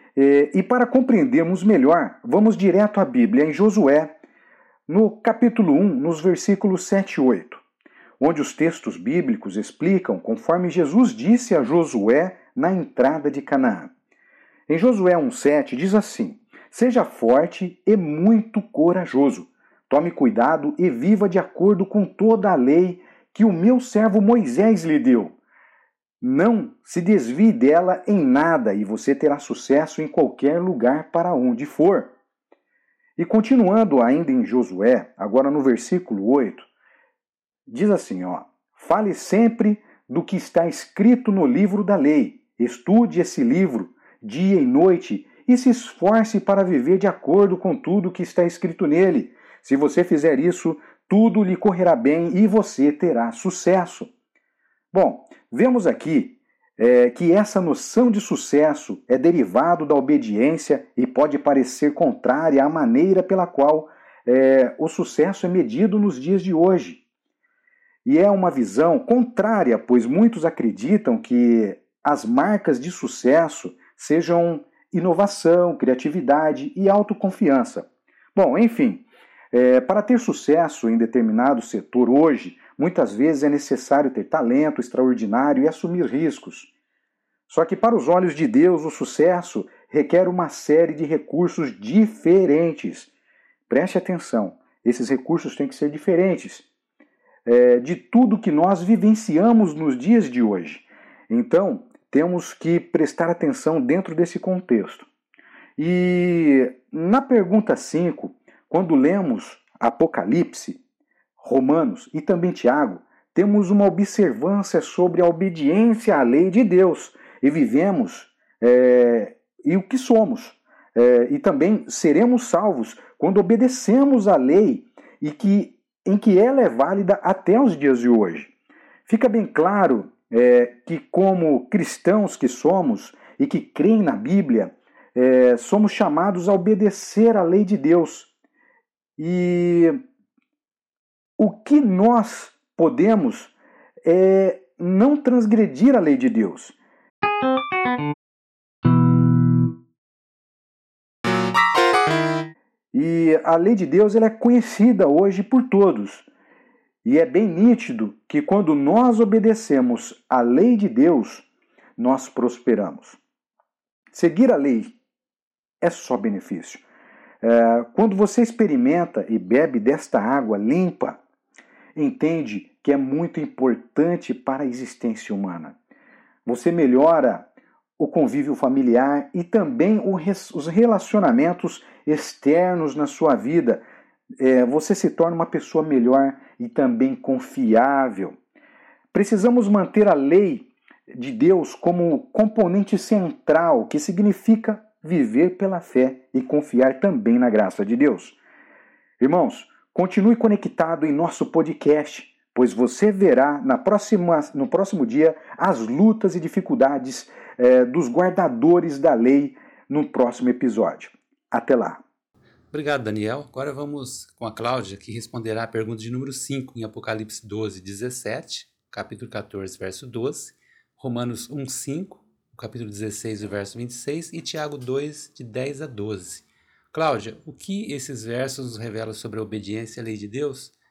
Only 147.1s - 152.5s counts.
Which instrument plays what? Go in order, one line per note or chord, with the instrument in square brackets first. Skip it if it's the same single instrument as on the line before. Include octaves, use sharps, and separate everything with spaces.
[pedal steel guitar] G#4
C4
D6
F#4
B3
D3
[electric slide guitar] B2 E3
[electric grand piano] A#2 F#3
A#5 C#6 D6 E6 A#6 B6
F4 A#4 C5 F#5 A#5 C6
G#4 F#5 D6
D#3 E4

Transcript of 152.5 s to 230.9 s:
E a lei de Deus ela é conhecida hoje por todos. E é bem nítido que quando nós obedecemos à lei de Deus, nós prosperamos. Seguir a lei é só benefício. É, quando você experimenta e bebe desta água limpa, entende que é muito importante para a existência humana. Você melhora o convívio familiar e também os relacionamentos externos na sua vida, é, você se torna uma pessoa melhor e também confiável. Precisamos manter a lei de Deus como componente central, que significa viver pela fé e confiar também na graça de Deus. Irmãos, continue conectado em nosso podcast, pois você verá na próxima, no próximo dia as lutas e dificuldades é, dos guardadores da lei no próximo episódio. Até lá! Obrigado, Daniel. Agora vamos com a Cláudia, que responderá a pergunta de número 5 em Apocalipse 12, 17, capítulo 14, verso 12, Romanos 1, 5, capítulo 16, verso 26 e Tiago 2, de 10 a 12. Cláudia, o que esses versos nos revelam sobre a obediência à lei de Deus?